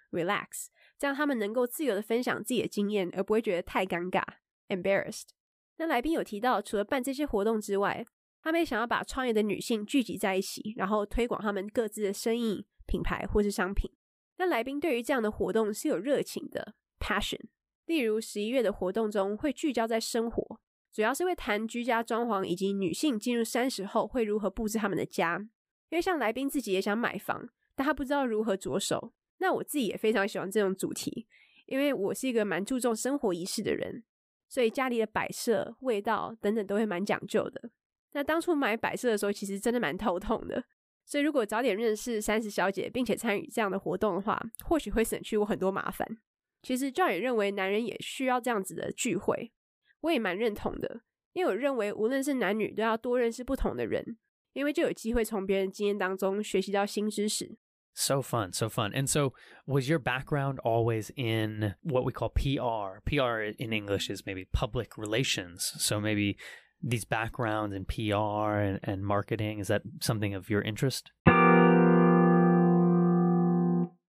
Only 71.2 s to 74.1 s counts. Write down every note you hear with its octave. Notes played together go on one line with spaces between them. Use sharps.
F3 B3 G4 A#4 D6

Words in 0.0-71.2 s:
（relax），这样他们能够自由的分享自己的经验，而不会觉得太尴尬 （embarrassed）。那来宾有提到，除了办这些活动之外，他们也想要把创业的女性聚集在一起，然后推广他们各自的生意、品牌或是商品。那来宾对于这样的活动是有热情的 （passion）。例如十一月的活动中会聚焦在生活，主要是会谈居家装潢以及女性进入三十后会如何布置他们的家。因为像来宾自己也想买房，但他不知道如何着手。那我自己也非常喜欢这种主题，因为我是一个蛮注重生活仪式的人，所以家里的摆设、味道等等都会蛮讲究的。那当初买摆设的时候，其实真的蛮头痛的。所以如果早点认识三十小姐，并且参与这样的活动的话，或许会省去我很多麻烦。其实 John 也认为男人也需要这样子的聚会，我也蛮认同的，因为我认为无论是男女，都要多认识不同的人。因为就有机会从别人经验当中学习到新知识。So fun, so fun. And so, was your background always in what we call PR? PR in English is maybe public relations. So, maybe these backgrounds in PR and, and marketing, is that something of your interest?